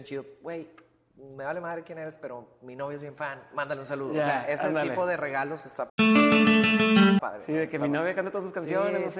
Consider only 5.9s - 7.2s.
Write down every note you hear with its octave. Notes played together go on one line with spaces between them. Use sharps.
A3
D4
A3
A3
A3
A3
G3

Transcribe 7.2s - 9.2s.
padre. Sí, de que Está mi novia canta todas sus canciones, Sí, no sé